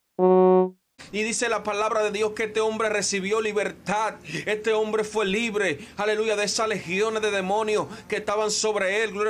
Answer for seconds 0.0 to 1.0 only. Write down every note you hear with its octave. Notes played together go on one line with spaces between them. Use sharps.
F#3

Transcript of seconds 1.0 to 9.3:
Y dice la palabra de Dios que este hombre recibió libertad. Este hombre fue libre, aleluya, de esas legiones de demonios que estaban sobre él, gloria